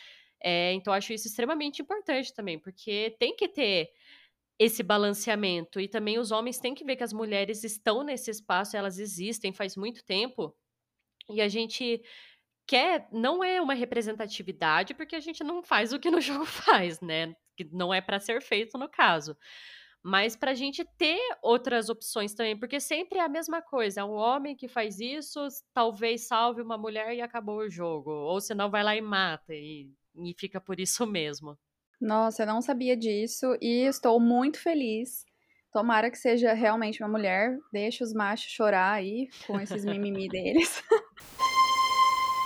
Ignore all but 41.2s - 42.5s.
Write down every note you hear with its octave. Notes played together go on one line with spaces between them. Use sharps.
C6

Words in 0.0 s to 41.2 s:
É, então, acho isso extremamente importante também, porque tem que ter esse balanceamento. E também os homens têm que ver que as mulheres estão nesse espaço, elas existem faz muito tempo. E a gente quer, não é uma representatividade, porque a gente não faz o que no jogo faz, né? Que não é para ser feito no caso. Mas para a gente ter outras opções também, porque sempre é a mesma coisa. Um homem que faz isso, talvez salve uma mulher e acabou o jogo. Ou senão vai lá e mata, e, e fica por isso mesmo. Nossa, eu não sabia disso e estou muito feliz. Tomara que seja realmente uma mulher. Deixa os machos chorar aí com esses mimimi deles.